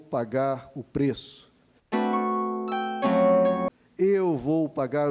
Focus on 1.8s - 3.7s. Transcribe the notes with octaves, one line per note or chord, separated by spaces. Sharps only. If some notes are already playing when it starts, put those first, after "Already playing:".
A3 C4 D4 F#4 B4
C#6
G5 E6
F2 F#3 A3 C4 C#4 C#5
C#5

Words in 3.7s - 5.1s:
Eu vou pagar